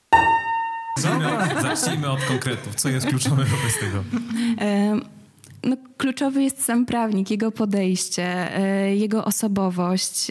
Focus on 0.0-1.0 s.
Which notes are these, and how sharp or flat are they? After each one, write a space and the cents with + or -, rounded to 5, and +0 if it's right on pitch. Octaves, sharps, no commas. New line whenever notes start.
A#5 -40